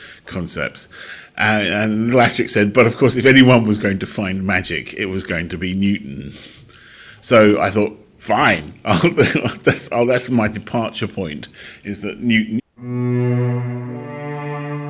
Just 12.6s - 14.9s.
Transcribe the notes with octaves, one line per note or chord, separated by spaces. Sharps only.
B2
D3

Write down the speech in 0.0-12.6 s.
concepts. And, and little asterisk said, but of course, if anyone was going to find magic, it was going to be Newton. So I thought, fine, that's, I'll, that's my departure point. Is that Newton?